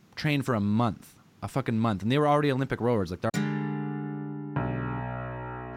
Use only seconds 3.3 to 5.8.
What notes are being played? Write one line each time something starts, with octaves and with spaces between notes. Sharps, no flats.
D3 G3 G#3
B1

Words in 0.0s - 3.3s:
trained for a month, a fucking month, and they were already Olympic rowers, like they're